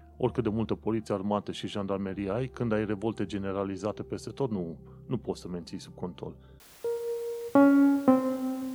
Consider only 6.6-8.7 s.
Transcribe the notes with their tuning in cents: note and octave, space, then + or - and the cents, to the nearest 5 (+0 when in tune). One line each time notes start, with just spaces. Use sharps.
A#4 +10
C#4 +15
C4 -10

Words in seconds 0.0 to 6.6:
oricât de multă poliție, armată și jandarmerie ai, când ai revolte generalizate peste tot, nu, nu poți să menții sub control.